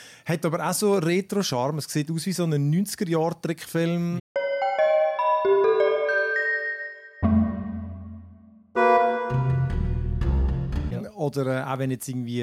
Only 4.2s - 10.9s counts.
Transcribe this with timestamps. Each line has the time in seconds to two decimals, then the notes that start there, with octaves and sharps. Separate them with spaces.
4.36 C#5
4.62 G5
4.79 D#5
5.19 B5
5.45 G4
5.64 A4
5.80 D5
6.09 G6
6.36 A#6
7.23 F2 G3 A3
8.76 A#3 F#4 B4
9.30 C3 D#3
9.50 F2
9.70 D#1 F#3
10.21 C2 F3
10.48 D#3
10.72 D2 D4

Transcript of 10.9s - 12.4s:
Ja. Oder äh, auch wenn jetzt irgendwie...